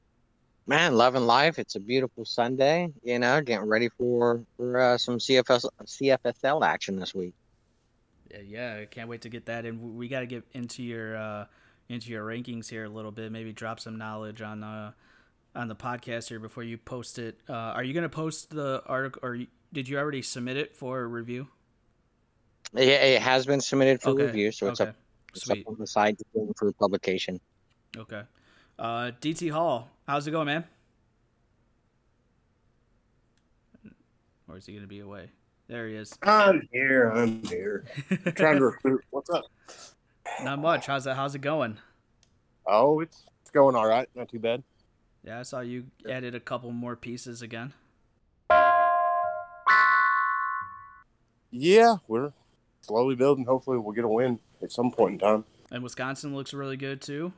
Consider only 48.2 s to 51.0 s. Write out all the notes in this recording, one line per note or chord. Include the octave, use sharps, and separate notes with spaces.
D#5 F5 C6 F6 G#6
C6 C#6 E6 F#6 A6 B6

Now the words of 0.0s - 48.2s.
Man, loving life. It's a beautiful Sunday. You know, getting ready for for uh, some CFS CFSL action this week. Yeah, yeah, I can't wait to get that. And we got to get into your uh, into your rankings here a little bit. Maybe drop some knowledge on uh, on the podcast here before you post it. Uh, are you going to post the article, or did you already submit it for review? Yeah, it has been submitted for okay. review, so it's okay. up. It's Sweet. up on the side for publication. Okay. Uh, DT Hall, how's it going, man? Or is he gonna be away? There he is. I'm here. I'm here. trying to recruit. What's up? Not much. How's it? How's it going? Oh, it's it's going all right. Not too bad. Yeah, I saw you added a couple more pieces again.